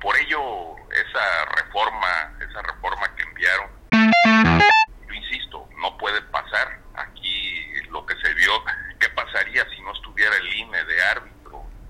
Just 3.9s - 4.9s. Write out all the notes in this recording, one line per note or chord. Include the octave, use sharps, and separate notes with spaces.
A3
F5
A3
E2
G#4
A5